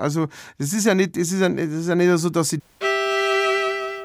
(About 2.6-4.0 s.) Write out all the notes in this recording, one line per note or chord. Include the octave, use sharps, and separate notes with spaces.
G4 E5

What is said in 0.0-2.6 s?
Also, das ist ja nicht, das ist ja, das ist ja nicht so, dass sich